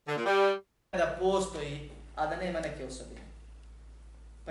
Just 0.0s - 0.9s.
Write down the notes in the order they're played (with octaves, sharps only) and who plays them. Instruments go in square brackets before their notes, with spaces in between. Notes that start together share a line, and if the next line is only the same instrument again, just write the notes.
[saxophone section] D3
A#2
G3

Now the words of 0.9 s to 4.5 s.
da postoji, a da nema neke osobine. Pa